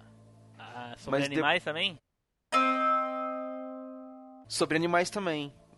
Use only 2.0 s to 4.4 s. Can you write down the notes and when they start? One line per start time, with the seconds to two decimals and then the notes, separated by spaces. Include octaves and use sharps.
2.52 C4 D#5